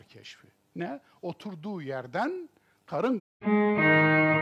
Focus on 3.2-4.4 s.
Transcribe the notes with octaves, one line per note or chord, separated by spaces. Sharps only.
G#3
D#3 D#4